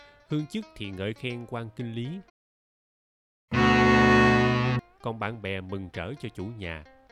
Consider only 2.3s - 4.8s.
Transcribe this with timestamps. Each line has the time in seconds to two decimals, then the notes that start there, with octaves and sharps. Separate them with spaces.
3.53 D2 B2 F#4